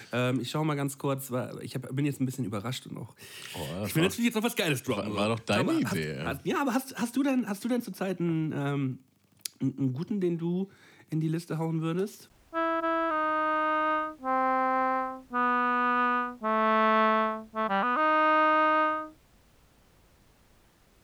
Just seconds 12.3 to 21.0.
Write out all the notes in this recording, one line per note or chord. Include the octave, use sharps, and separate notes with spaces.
E4
E4
D#4
C4
B3
A3
A3
G3
B3
D#4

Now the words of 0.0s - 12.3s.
Ähm, ich schaue mal ganz kurz, weil ich hab, bin jetzt ein bisschen überrascht noch. Oh, das Ich will natürlich jetzt noch was Geiles droppen. War- war doch deine Aber Idee. Hast, hast, ja, aber hast, hast du denn, hast du denn zurzeit einen, ähm, einen einen guten, den du in die Liste hauen würdest?